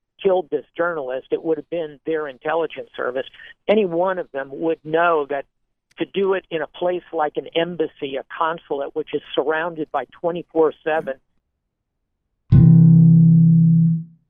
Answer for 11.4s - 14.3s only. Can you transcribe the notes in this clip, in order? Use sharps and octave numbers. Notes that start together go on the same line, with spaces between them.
C3 E3 A#3